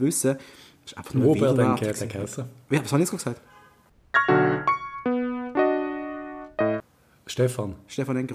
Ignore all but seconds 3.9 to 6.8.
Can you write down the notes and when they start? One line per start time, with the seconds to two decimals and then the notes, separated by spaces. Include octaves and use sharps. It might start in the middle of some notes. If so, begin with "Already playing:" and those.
4.14 C#6 F6 G#6 A#6
4.28 B1 D3 F#4
4.67 C#6 C#7
5.06 B3
5.55 D4 F#4 D#5
6.59 A2 D#5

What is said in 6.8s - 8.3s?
Stefan. Stefan Enke.